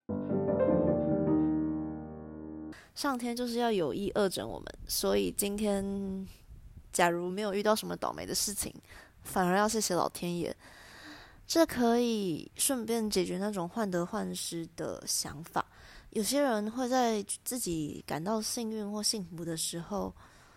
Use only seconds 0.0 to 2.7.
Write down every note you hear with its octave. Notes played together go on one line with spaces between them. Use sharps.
G1
G2 D3 G3
F1 D5
C5
D#2 D3 F3 D5
D#2 D5
D#3 G3
D#2 D#4